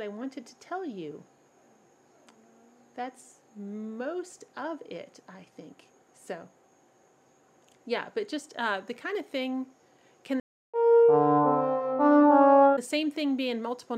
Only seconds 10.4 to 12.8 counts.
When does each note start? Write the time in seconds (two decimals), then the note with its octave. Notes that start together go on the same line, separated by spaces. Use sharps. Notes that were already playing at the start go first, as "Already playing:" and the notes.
10.74 A#4
11.08 D3
11.45 C4
11.99 D4
12.30 C#4